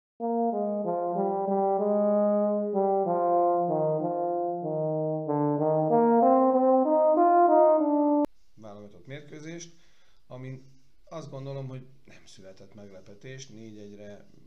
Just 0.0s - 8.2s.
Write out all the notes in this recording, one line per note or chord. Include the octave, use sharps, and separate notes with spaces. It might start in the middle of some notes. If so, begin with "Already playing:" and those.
A#3
G#3
F3
G3
G3
G#3
G3
F3
D#3
F3
D#3
D3
D#3
A#3
C4
C4
D#4
F4
D#4
D4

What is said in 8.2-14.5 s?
válogatott mérkőzést, amin azt gondolom, hogy nem született meglepetés, 4-1-re